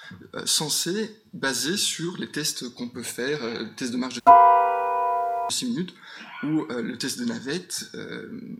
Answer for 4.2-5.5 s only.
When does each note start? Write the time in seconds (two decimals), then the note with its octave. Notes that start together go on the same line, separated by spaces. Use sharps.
4.27 G4 A#4 B4 F5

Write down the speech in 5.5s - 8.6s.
6 minutes ou le test de navette.